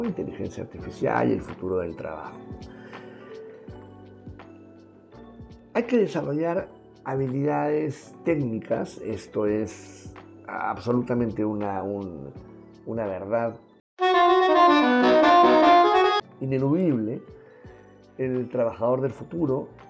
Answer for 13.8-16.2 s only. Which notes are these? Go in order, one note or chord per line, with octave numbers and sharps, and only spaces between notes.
F#4
F4
F#4
F#4
D#4
F4
D4
B3
F#3 B3 D#4
D4 F4
F#3 B3 D#4
D4 F4
G#4
F#4
G#4